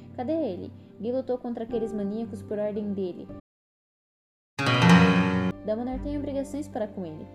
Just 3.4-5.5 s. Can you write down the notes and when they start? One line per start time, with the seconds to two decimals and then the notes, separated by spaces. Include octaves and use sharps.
4.59 C#3
4.66 B2
4.74 A#2
4.82 F2
4.89 F#2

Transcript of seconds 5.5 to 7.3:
Dumbledore tem obrigações para com ele.